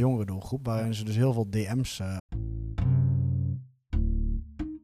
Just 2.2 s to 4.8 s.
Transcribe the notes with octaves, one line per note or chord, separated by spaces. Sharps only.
A1
F#2 C3
D1
D#4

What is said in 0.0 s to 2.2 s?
jongere doelgroep. Waarin ze dus heel veel DM's